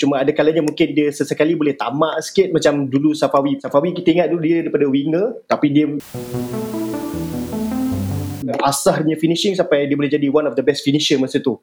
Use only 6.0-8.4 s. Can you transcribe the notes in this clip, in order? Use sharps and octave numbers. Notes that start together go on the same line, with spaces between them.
B2
B2
A3
E4
D4
E2
B2
A3
C4
G2
D3